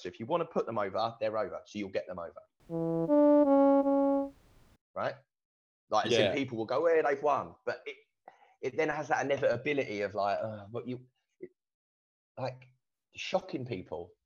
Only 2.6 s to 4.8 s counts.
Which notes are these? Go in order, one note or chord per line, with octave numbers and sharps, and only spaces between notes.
E3
D4
C#4
C#4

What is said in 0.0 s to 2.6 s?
So if you want to put them over, they're over. So you'll get them over,